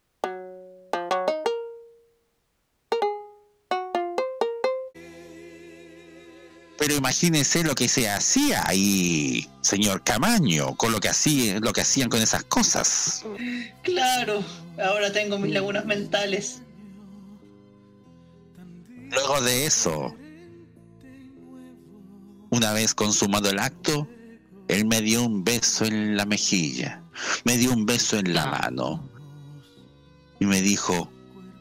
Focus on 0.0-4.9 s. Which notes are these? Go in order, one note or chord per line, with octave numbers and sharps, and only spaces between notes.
F#3
F3
F#3
D#4
A#4
A#4
G#4
F#4
F4
C5
A#4
C5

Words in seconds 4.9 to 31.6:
Pero imagínese lo que se hacía ahí, señor Camaño, con lo que hacía, lo que hacían con esas cosas. Claro, ahora tengo mis lagunas mentales. Luego de eso, una vez consumado el acto, él me dio un beso en la mejilla, me dio un beso en la mano y me dijo,